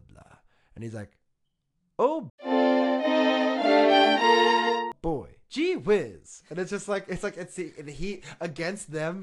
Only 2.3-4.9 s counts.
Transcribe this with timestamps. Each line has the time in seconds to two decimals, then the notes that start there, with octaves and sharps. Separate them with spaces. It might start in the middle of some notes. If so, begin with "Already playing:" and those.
2.45 C4 F4 A4 D5
3.02 C4 D#4 A4 D#5
3.61 A3 D4 G4 F5
3.90 G5
4.19 A#3 F4 A4 A#5